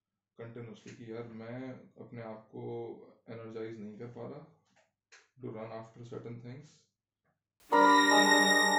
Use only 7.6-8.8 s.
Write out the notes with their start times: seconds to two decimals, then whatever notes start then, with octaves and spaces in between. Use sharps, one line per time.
7.72 G3 D4 A#4 C5 D5 B5 A#6
8.11 G#3 A5